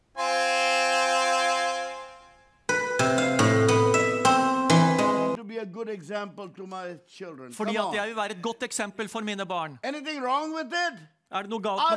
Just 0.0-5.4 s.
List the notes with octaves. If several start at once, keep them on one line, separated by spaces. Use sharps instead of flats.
C4 F4 G#5
B4
C3
F5
A2
B3
E5
C4
E3
G#3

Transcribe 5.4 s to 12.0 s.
to be a good to my. Fordi at jeg vil være et godt eksempel for mine barn. Wrong with it? Er det noe galt I'll